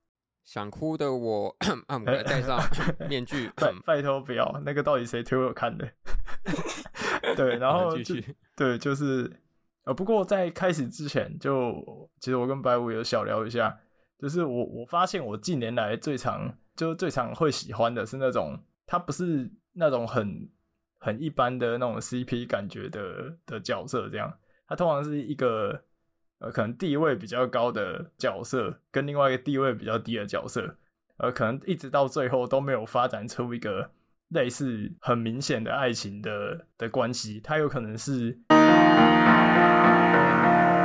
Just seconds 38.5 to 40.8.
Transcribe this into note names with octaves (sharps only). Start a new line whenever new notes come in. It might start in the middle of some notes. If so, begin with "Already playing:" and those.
Already playing: D#2 D#4
F3
D#2
A#1
F3
A#1
F#1
F3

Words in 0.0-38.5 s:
想哭的我，啊，戴上面具，拜拜托不要，那个到底谁推我看的？对，然后对，就是。呃，不过在开始之前就，其实我跟白五有小聊一下，就是我我发现我近年来最常就最常会喜欢的是那种，他不是那种很 很一般的那种 CP 感觉的的角色，这样，他通常是一个 呃可能地位比较高的角色，跟另外一个地位比较低的角色，呃，可能一直到最后都没有发展出一个类似很明显的爱情的的关系，他有可能是。